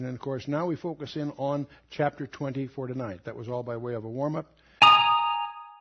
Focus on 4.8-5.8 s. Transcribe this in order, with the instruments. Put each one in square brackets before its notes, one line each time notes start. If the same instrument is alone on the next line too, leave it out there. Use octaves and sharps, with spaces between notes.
[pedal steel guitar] G#5 A#5 D#6